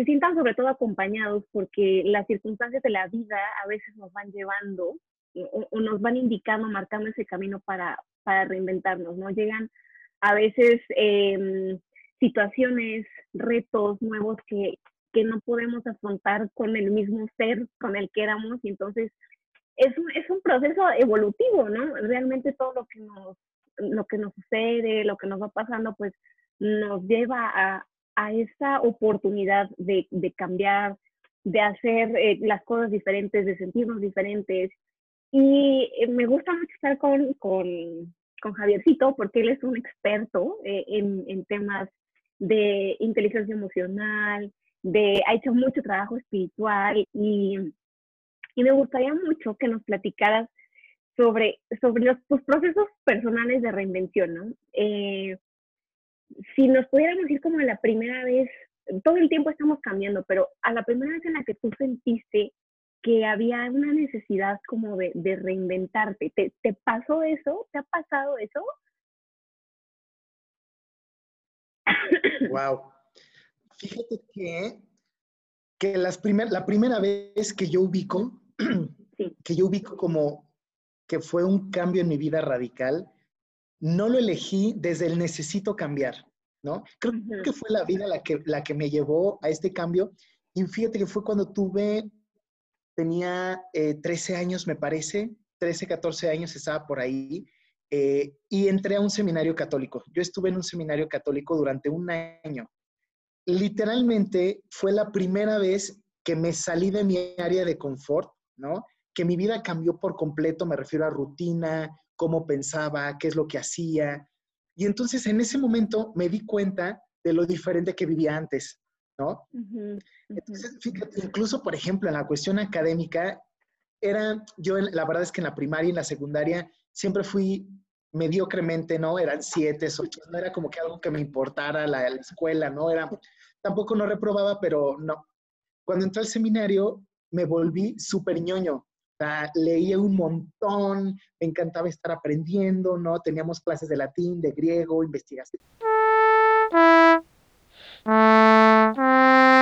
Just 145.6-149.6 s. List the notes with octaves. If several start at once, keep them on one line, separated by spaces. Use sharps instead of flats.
A4
E4
A3
C4